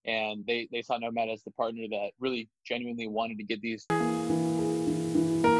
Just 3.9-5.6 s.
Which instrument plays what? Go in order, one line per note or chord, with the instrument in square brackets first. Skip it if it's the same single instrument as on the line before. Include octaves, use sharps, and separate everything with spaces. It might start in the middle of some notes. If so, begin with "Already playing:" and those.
Already playing: [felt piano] E3 [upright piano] G#4
[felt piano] A#3
E3
G#4
E3
E3
[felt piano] A#3 [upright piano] A#4